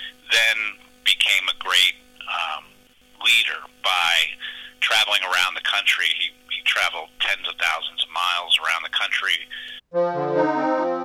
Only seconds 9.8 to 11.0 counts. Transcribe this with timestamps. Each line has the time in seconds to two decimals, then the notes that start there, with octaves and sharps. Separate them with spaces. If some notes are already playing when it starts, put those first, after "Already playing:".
9.94 F3
10.15 D3
10.35 D#4
10.56 C4
10.77 F3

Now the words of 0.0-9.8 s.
then became a great um, leader by traveling around the country. He he traveled tens of thousands of miles around the country,